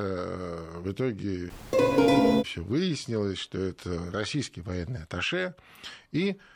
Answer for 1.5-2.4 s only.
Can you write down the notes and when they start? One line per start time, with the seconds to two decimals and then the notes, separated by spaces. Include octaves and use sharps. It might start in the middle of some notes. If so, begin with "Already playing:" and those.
1.73 C5
1.79 C#3 B4
1.98 C#3 A#4
2.08 B4
2.17 A3